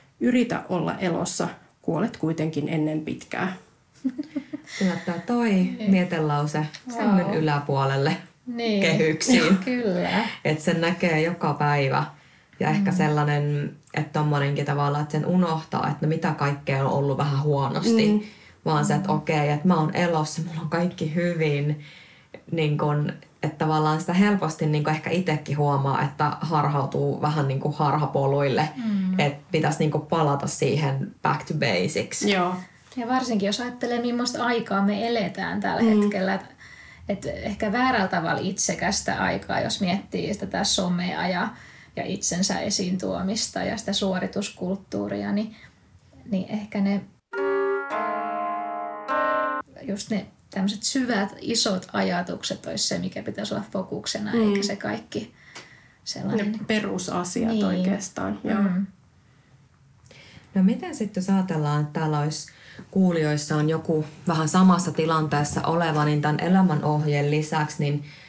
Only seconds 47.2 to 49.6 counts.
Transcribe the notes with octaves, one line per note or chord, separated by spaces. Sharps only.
C#4 G4 A#4
D#3 G#3 A3 F5
C4 D4 D#5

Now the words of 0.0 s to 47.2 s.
Yritä olla elossa, kuolet kuitenkin ennen pitkää. Laittaa toi mietelause sängyn Wow. yläpuolelle. Niin. kehyksiin. Kyllä. Että sen näkee joka päivä. Ja ehkä sellainen, että tommonenkin tavalla, että sen unohtaa, että no mitä kaikkea on ollut vähän huonosti. Mm. Vaan se, että okei, että mä oon elossa, mulla on kaikki hyvin. Niin kun, että tavallaan sitä helposti niin kun ehkä itsekin huomaa, että harhautuu vähän niin kuin harhapoluille. Mm. Että pitäisi niin palata siihen back to basics. Joo. Ja varsinkin jos ajattelee, millaista aikaa me eletään tällä mm. hetkellä. Että et ehkä väärällä tavalla itsekästä aikaa, jos miettii tätä somea ja, ja itsensä esiin tuomista ja sitä suorituskulttuuria, niin, niin ehkä ne,